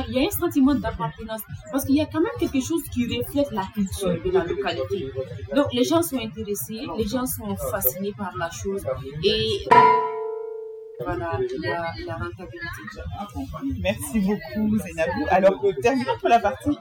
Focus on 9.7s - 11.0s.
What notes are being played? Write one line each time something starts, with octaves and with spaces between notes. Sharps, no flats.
A4 A#4 F5 A#5 B5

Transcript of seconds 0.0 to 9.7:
il y a un sentiment d'appartenance parce qu'il y a quand même quelque chose qui reflète la culture de la localité. Donc les gens sont intéressés, les gens sont fascinés par la chose et